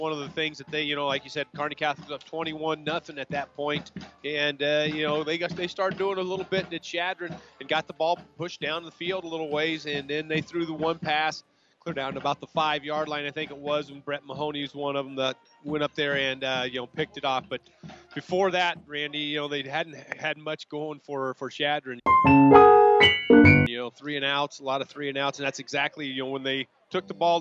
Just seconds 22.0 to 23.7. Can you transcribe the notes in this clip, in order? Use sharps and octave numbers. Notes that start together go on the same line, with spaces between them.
C6
C#3 A5 E7
G#4 A#4 F#5 G#5 D#6
B6 C#7 F7 F#7
A#3 D4 F#6
G1 C#7 D7